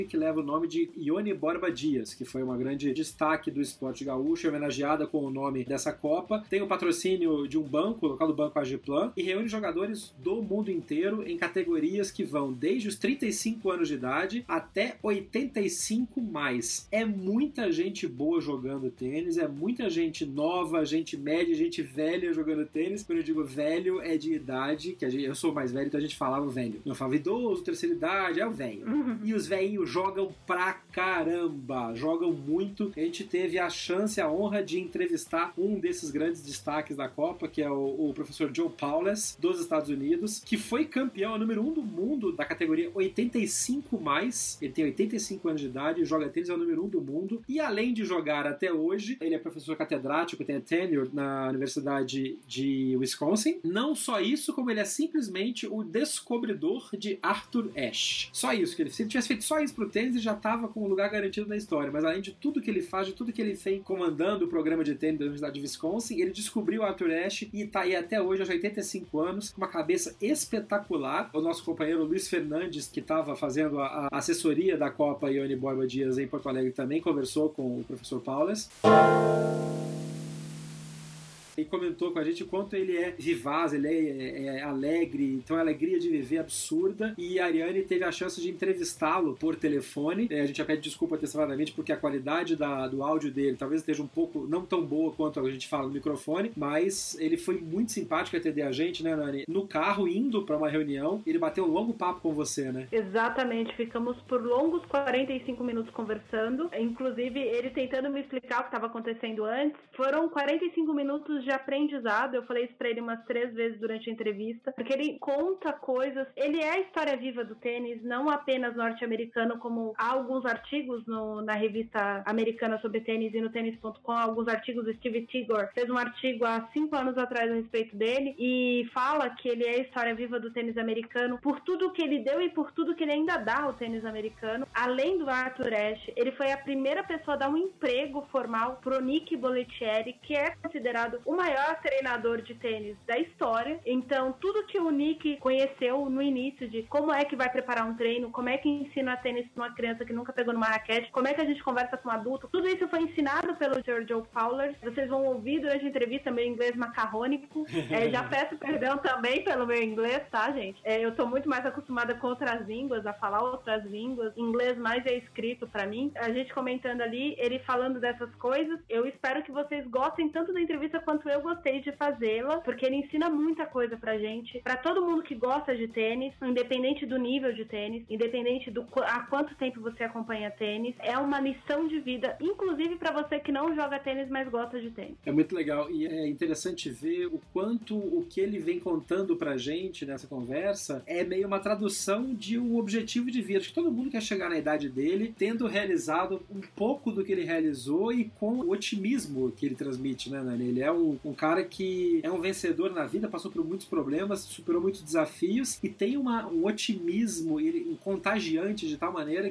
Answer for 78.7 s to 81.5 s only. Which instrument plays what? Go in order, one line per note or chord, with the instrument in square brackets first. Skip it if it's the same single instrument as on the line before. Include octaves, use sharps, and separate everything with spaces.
[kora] D#3 A3 C4 F4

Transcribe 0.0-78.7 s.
que leva o nome de Ione Borba Dias, que foi uma grande destaque do esporte gaúcho, homenageada com o nome dessa Copa. Tem o patrocínio de um banco, local do Banco Agiplan, e reúne jogadores do mundo inteiro em categorias que vão desde os 35 anos de idade até 85 mais. É muita gente boa jogando tênis tênis é muita gente nova, gente média, gente velha jogando tênis. Quando eu digo velho, é de idade, que gente, eu sou mais velho, então a gente falava velho. Eu falava idoso, terceira idade, é o velho. Uhum. E os velhinhos jogam pra caramba, jogam muito. A gente teve a chance, a honra de entrevistar um desses grandes destaques da Copa, que é o, o professor Joe Paulus, dos Estados Unidos, que foi campeão, número um do mundo da categoria 85 mais. Ele tem 85 anos de idade, joga tênis, é o número um do mundo. E além de jogar até hoje, ele é professor catedrático, tem a tenure na Universidade de Wisconsin. Não só isso, como ele é simplesmente o descobridor de Arthur Ashe. Só isso que ele, se ele tivesse feito só isso pro tênis, ele já tava com um lugar garantido na história. Mas além de tudo que ele faz, de tudo que ele fez comandando o programa de tênis da Universidade de Wisconsin, ele descobriu Arthur Ashe e tá aí até hoje, aos 85 anos, com uma cabeça espetacular. O nosso companheiro Luiz Fernandes, que estava fazendo a, assessoria da Copa Ione Borba Dias em Porto Alegre, também conversou com o professor Paulas